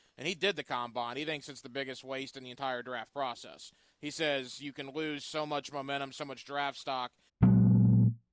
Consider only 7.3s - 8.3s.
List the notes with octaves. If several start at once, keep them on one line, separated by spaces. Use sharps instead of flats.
A#2 F#3 G#3 B3